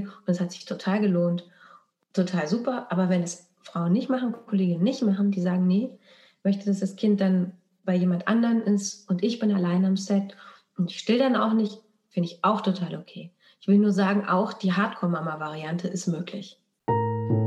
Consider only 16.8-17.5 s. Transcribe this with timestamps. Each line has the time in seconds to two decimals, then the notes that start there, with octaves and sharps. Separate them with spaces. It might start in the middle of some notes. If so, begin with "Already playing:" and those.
16.88 A2 A#4 A#5
17.30 A2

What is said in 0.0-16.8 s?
und es hat sich total gelohnt. Total super. Aber wenn es Frauen nicht machen, Kolleginnen nicht machen, die sagen, nee, ich möchte, dass das Kind dann bei jemand anderen ist und ich bin allein am Set und ich still dann auch nicht, finde ich auch total okay. Ich will nur sagen, auch die Hardcore-Mama-Variante ist möglich.